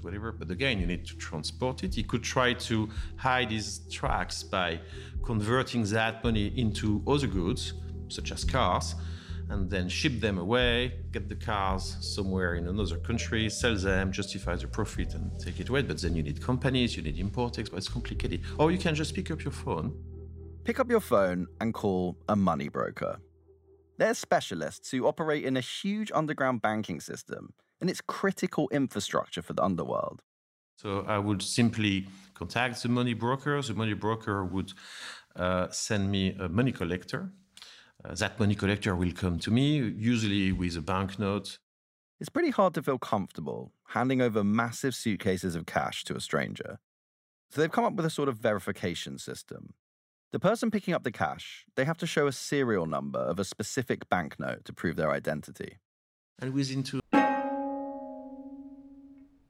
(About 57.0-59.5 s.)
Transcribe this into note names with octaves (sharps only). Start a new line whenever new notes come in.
C4 C#4 C5 C#5 D#5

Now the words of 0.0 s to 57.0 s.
whatever. But again, you need to transport it. He could try to hide his tracks by converting that money into other goods, such as cars, and then ship them away, get the cars somewhere in another country, sell them, justify the profit, and take it away. But then you need companies, you need import export. It's complicated. Or you can just pick up your phone. Pick up your phone and call a money broker. They're specialists who operate in a huge underground banking system and it's critical infrastructure for the underworld. So I would simply contact the money broker. The money broker would uh, send me a money collector. Uh, that money collector will come to me, usually with a banknote. It's pretty hard to feel comfortable handing over massive suitcases of cash to a stranger. So they've come up with a sort of verification system. The person picking up the cash, they have to show a serial number of a specific banknote to prove their identity. And within two